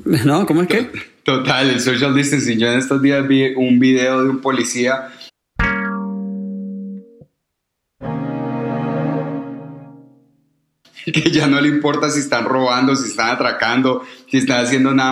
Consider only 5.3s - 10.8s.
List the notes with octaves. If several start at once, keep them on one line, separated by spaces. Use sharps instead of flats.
G3 A#3 C#4
C3 D#3 A#3 C#4